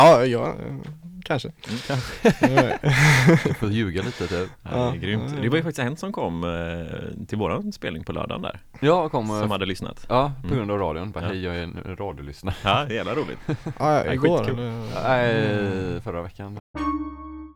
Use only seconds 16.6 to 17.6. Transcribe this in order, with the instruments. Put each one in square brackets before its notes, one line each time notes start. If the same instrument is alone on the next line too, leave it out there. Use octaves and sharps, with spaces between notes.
[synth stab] C#2 D4 D#4 C#6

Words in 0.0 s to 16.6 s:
ja, ja, eh, kanske. Eh, Du får ljuga lite typ Ja, det är grymt. Det var ju faktiskt en som kom eh, till våran spelning på lördagen där. Ja, kom eh, Som hade lyssnat. Ja, på Mm. grund av radion. Bara, Ja. hej jag är en radiolyssnare. Ja, jävla roligt. ja, ja, igår. Nej, förra veckan